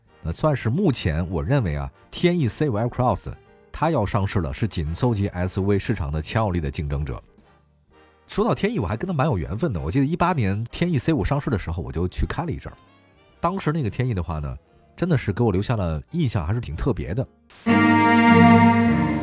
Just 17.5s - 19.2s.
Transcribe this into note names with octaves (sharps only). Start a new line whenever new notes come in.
G#2 D#3 A#3
G#2 F3
D#2 D3 F3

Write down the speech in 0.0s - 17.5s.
那算是目前我认为啊，天翼 C5 Cross 它要上市了，是紧凑级 SUV 市场的强有力的竞争者。说到天翼，我还跟它蛮有缘分的。我记得一八年天翼 C5 上市的时候，我就去开了一阵儿。当时那个天翼的话呢，真的是给我留下了印象，还是挺特别的。